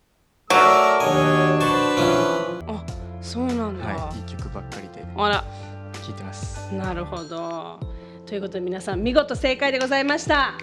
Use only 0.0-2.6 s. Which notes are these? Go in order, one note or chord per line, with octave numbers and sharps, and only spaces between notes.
F#3 A3 A4 A#4 D5 D6 E6
D#2 D4 F#4 C#5 D#5 G#5
B4 C5 A5 C#6
E3 F3 C#4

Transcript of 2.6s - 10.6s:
あそうなんだ、はい、いい曲ばっかりで。あら。聞いてます。なるほど。ということで皆さん見事正解でございました。